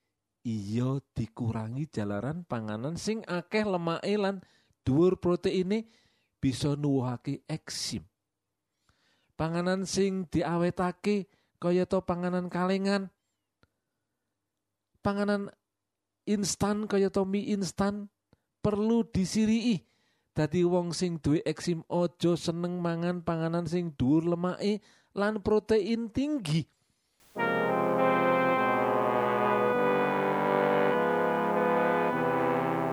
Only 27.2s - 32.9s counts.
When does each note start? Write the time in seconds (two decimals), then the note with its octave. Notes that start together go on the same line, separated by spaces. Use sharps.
27.37 C#2 C3 F3 G#3 A#3 A#4
27.66 C4 C5
27.96 C4 C5
28.56 C#2 B2 G#3
29.14 B3 B4
29.75 D#2 D3 G3
30.34 B3 B4
30.92 G#2 F3 G#3
31.52 B3 B4
32.11 E2 C3 E3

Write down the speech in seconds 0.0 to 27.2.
iya dikurangi jalaran panganan sing akeh lemake lan dhuwur proteine bisa nuwuhake eksim. Panganan sing diawetake kaya to panganan kalengan. Panganan instan kaya to mie instan perlu disirii. Dadi wong sing duwe eksim ojo seneng mangan panganan sing dhuwur lemake lan protein tinggi.